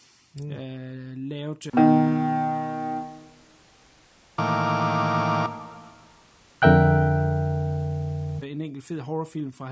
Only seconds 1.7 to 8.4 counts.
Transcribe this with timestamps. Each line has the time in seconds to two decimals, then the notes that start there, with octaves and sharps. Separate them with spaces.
1.73 B2 D#3
4.38 A2 D#3 E3 A#3 F5 D6
6.62 F2 D3 A#4 E5 G5 F#6